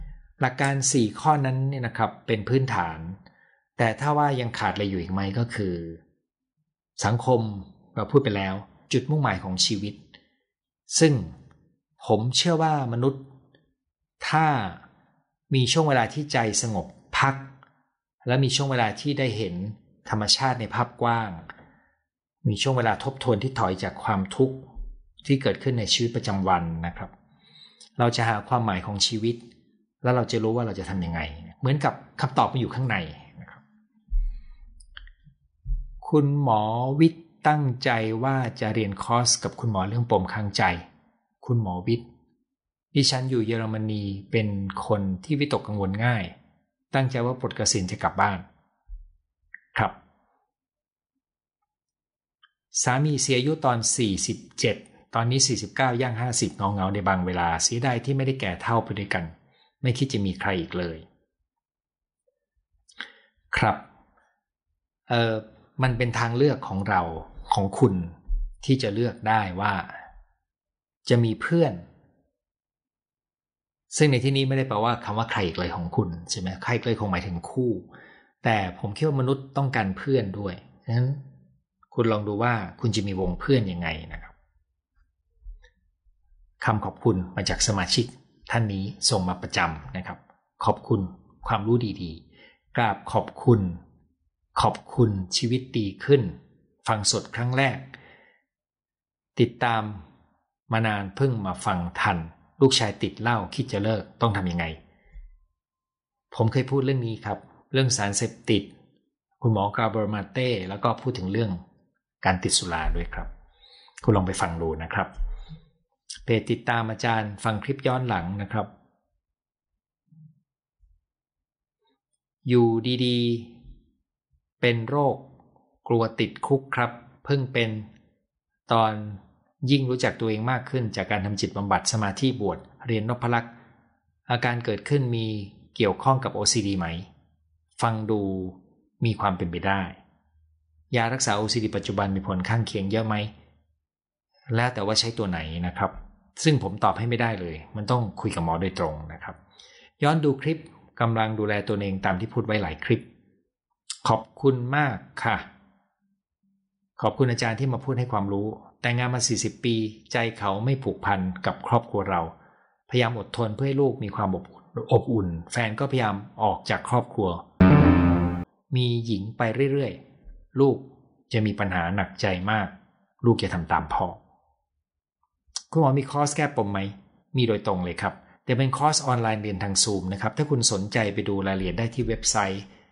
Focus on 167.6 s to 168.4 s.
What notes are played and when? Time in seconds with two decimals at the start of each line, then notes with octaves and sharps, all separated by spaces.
167.61 F#2
167.70 D3
167.80 F2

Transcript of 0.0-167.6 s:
หลักการ 4 ข้อนั้นเนี่ยนะครับ เป็นพื้นฐาน แต่ถ้าว่ายังขาดอะไรอยู่อีกไหมก็คือสังคมเราพูดไปแล้วจุดมุ่งหมายของชีวิตซึ่งผมเชื่อว่ามนุษย์ถ้ามีช่วงเวลาที่ใจสงบพักและมีช่วงเวลาที่ได้เห็นธรรมชาติในภาพกว้างมีช่วงเวลาทบทวนที่ถอยจากความทุกข์ที่เกิดขึ้นในชีวิตประจำวันนะครับเราจะหาความหมายของชีวิตแล้วเราจะรู้ว่าเราจะทำยังไงเหมือนกับคำตอบมันอยู่ข้างในนะครับคุณหมอวิทย์ ตั้งใจว่าจะเรียนคอร์สกับคุณหมอเรื่องปมข้างใจคุณหมอวิทย์ดิฉันอยู่เยอรมนีเป็นคนที่วิตกกังวลง่ายตั้งใจว่าปลดเกษียณจะกลับบ้านครับสามีเสียอายุตอน 47 ตอนนี้ 49 ย่าง 50เงาเงาในบางเวลาเสียดายที่ไม่ได้แก่เท่าไปด้วยกัน ไม่คิดจะมีใครอีกเลยครับเออมันเป็นทางเลือกของเราของคุณที่จะเลือกได้ว่าจะมีเพื่อนซึ่งในที่นี้ไม่ได้แปลว่าคำว่าใครอีกเลยของคุณใช่ไหมใครเลยคงหมายถึงคู่แต่ผมคิดว่ามนุษย์ต้องการเพื่อนด้วยฉะนั้นคุณลองดูว่าคุณจะมีวงเพื่อนยังไงนะครับคำขอบคุณมาจากสมาชิกท่านนี้ส่งมาประจำนะครับขอบคุณความรู้ดีๆกราบขอบคุณขอบคุณชีวิตดีขึ้นฟังสดครั้งแรกติดตามมานานเพิ่งมาฟังทันลูกชายติดเหล้าคิดจะเลิกต้องทำยังไงผมเคยพูดเรื่องนี้ครับเรื่องสารเสพติดคุณหมอกาเบอร์มาเต้แล้วก็พูดถึงเรื่องการติดสุราด้วยครับคุณลองไปฟังดูนะครับเพจติดตามอาจารย์ฟังคลิปย้อนหลังนะครับอยู่ดีๆ เป็นโรคกลัวติดคุกครับเพิ่งเป็นตอนยิ่งรู้จักตัวเองมากขึ้นจากการทำจิตบำบัดสมาธิบวชเรียนนพลักษ์อาการเกิดขึ้นมี เกี่ยวข้องกับ OCD ไหม ฟังดูมีความเป็นไปได้ ยารักษา OCD ปัจจุบันมีผลข้างเคียงเยอะไหม แล้วแต่ว่าใช้ตัวไหนนะครับซึ่งผมตอบให้ไม่ได้เลย มันต้องคุยกับหมอโดยตรงนะครับย้อนดูคลิปกำลังดูแลตัวเองตามที่พูดไว้หลายคลิปขอบคุณมากค่ะขอบคุณอาจารย์ที่มาพูดให้ความรู้ แต่งงานมา 40 ปี ใจเขาไม่ผูกพันกับครอบครัวเราพยายามอดทนเพื่อให้ลูกมีความอบอุ่นอบอุ่น แฟนก็พยายามออกจากครอบครัว